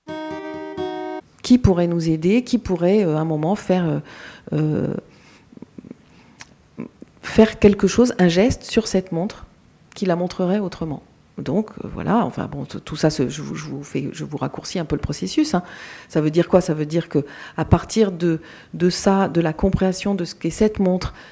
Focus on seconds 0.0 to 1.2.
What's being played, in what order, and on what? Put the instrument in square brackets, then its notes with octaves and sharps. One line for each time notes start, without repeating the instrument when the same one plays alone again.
[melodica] D#4 [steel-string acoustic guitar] F#4
[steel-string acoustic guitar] G4
[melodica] D#4
[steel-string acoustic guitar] G4
[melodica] D#4 [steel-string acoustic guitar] F#4